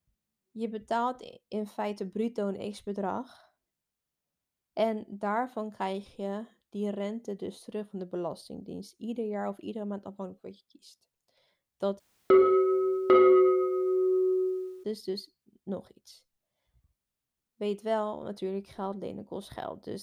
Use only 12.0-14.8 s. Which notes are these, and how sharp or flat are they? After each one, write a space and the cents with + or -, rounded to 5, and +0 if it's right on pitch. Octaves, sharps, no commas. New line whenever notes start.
F#4 +40
F#4 +10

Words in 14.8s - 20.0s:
is dus nog iets. Weet wel, natuurlijk, geld lenen kost geld. Dus